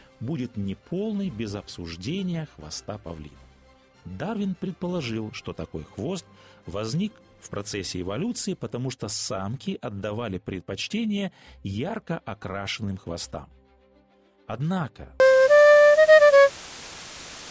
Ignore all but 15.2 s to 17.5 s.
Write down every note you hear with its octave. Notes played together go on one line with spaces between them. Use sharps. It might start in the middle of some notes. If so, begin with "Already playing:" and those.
Already playing: C5
D5
D#5
D#5
D5
C#5